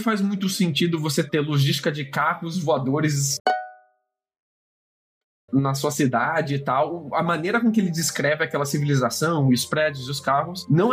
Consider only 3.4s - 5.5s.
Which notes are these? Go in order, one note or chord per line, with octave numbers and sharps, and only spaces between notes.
D#5 F#5